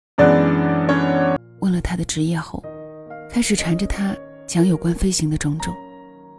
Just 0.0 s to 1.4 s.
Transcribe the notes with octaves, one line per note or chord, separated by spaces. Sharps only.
F#2 E3 G#3 B3 D4 D5
C#4 C#5